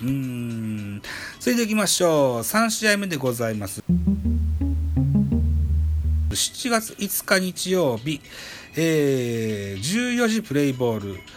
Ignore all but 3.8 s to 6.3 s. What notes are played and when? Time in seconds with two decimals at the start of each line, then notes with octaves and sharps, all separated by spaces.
3.89 D#2 F3
4.07 G3
4.24 D#2 A#3
4.60 D#2 C#4
4.97 C#3 C4
5.15 G#3
5.32 D#2 A#3
5.69 D#2
6.04 D#2